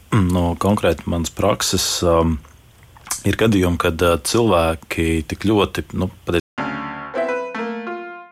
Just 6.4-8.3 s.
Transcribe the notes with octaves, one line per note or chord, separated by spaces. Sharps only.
D2 C#3
B3 C4 E4 E5
B4
A3 A#3
F4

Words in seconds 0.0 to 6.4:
no konkrēti manas prakses. Um, Ir gadījumi, kad cilvēki tik ļoti nu,